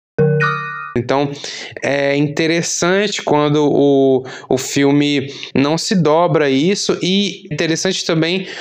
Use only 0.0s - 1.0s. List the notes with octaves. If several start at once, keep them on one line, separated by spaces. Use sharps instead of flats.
D3 A#4
D6 D#6 F6 F#6 A#6 D#7